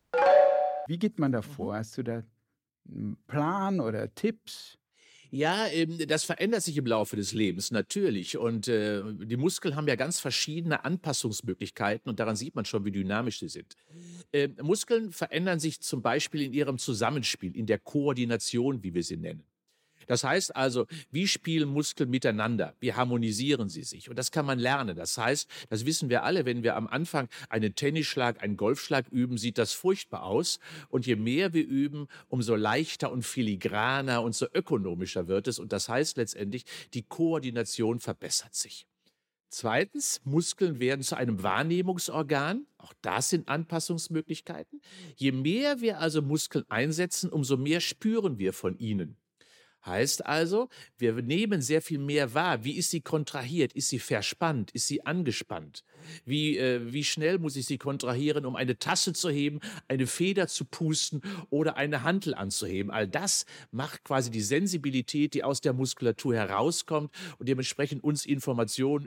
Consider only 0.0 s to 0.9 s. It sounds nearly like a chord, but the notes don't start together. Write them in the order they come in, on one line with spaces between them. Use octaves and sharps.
B4 G#5 C#5 F#5 D5